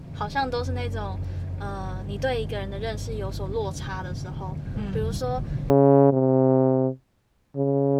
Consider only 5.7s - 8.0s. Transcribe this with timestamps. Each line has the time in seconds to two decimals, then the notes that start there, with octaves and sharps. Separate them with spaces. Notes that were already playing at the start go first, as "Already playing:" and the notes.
Already playing: C#3
6.13 C3
7.56 C#3